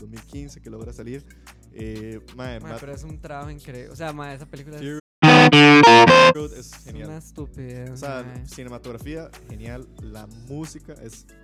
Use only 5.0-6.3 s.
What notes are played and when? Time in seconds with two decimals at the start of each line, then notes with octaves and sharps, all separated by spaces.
5.23 D#3 B3
5.53 D3
5.83 F4 A#4
6.07 E2 C5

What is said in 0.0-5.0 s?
2015 que logra salir. Eh, mae, pero es un trabajo increíble. O sea, mae, esa película es,